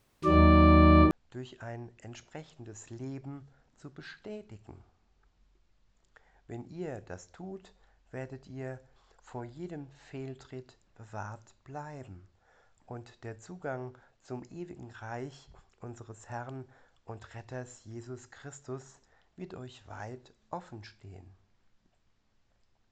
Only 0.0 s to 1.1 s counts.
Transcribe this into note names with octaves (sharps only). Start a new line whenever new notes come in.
D#2 D#3 F#3 D5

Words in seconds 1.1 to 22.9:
durch ein entsprechendes Leben zu bestätigen. Wenn ihr das tut, werdet ihr vor jedem Fehltritt bewahrt bleiben und der Zugang zum ewigen Reich unseres Herrn und Retters Jesus Christus wird euch weit offen stehen.